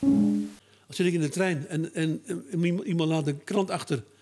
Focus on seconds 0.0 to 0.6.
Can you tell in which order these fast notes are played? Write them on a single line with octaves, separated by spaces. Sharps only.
C#4 A3 G#3 D4